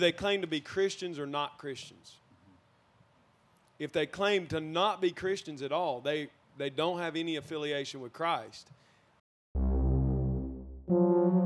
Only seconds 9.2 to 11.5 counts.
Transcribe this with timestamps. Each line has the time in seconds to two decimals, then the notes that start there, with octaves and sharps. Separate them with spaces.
9.55 C2
10.89 F3 F#3